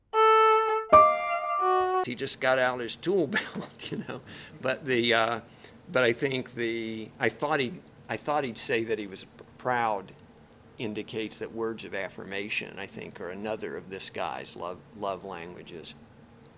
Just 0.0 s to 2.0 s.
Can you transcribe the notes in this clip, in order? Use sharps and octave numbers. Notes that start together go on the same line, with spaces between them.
A4
D#5 F5 D6
F#4